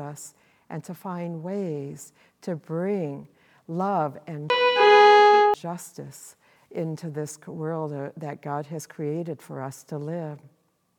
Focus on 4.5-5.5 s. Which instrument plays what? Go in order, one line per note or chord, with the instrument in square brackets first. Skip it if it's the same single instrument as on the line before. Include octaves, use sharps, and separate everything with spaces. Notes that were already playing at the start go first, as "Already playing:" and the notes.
Already playing: [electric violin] B4
[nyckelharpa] G#4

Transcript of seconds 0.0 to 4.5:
us and to find ways to bring love and